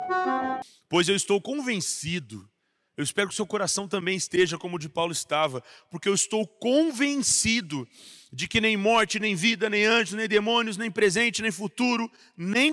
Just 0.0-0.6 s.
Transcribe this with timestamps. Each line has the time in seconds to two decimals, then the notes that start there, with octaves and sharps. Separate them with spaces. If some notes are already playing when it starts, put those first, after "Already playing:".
Already playing: F#5
0.09 F#4
0.25 C4
0.41 C4 G5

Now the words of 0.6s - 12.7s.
pois eu estou convencido. Eu espero que seu coração também esteja como o de Paulo estava, porque eu estou convencido de que nem morte, nem vida, nem anjos, nem demônios, nem presente, nem futuro, nem